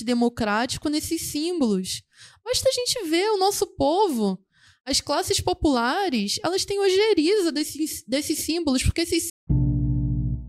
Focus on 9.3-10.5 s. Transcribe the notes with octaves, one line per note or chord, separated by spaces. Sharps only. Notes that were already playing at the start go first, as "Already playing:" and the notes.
A#1 C3 D4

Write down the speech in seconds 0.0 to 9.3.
democrático nesses símbolos. Basta a gente ver o nosso povo as classes populares, elas têm ojeriza desses, desses símbolos, porque esses